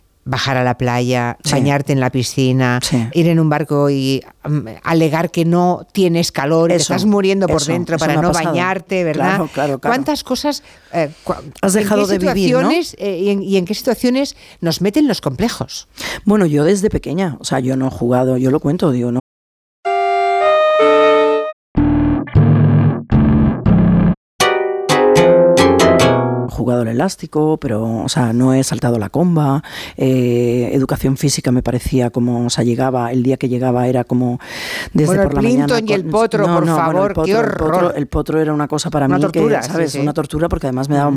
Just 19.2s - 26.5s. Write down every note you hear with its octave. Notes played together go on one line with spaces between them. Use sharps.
G4 F5
D#5
D4 A4
D#1 D4
G#2 D3 D#3 A#3
E1 C2 D3 A3
D1 A1 F3 G#3
F#4 G4 B4 D5 D#5 A#5
C4 D#4 F#4 G#4 B4
E3 F3 F#5
F#2 G4 A4 G#5 C6
F2 E3 E4 D#5 E5 C6
B2 A#3 C#5 F#5 G#5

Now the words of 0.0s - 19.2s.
bajar a la playa, bañarte en la piscina, ir en un barco y mm, alegar que no tienes calor, y estás muriendo por dentro para no bañarte, ¿verdad? Claro, claro, ¿Cuántas cosas eh, has dejado de vivir, ¿no? Eh, y, en, qué situaciones nos meten los complejos? Bueno, yo desde pequeña, o sea, yo no he jugado, yo lo cuento, digo, no